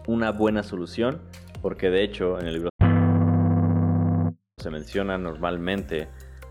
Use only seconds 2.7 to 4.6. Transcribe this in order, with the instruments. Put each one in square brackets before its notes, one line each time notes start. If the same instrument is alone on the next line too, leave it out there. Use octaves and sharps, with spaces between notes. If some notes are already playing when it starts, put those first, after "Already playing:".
[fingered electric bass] G2 E3 B3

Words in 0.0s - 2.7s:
una buena solución, porque de hecho en el libro